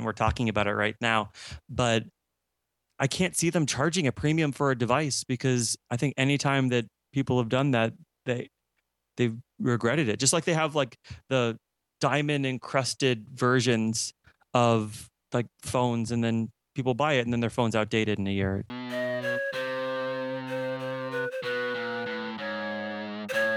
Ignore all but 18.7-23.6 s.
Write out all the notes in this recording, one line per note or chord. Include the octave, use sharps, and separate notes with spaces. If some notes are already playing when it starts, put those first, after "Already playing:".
Already playing: B2
D#5
C#5
C3 C5
C5
C5
B4
C5
B2 B4
A#2
A2
G#2 C#5
C5
A2 C#5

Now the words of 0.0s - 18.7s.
and we're talking about it right now. But I can't see them charging a premium for a device because I think anytime that people have done that, they they've regretted it. Just like they have like the diamond encrusted versions of like phones and then people buy it and then their phone's outdated in a year.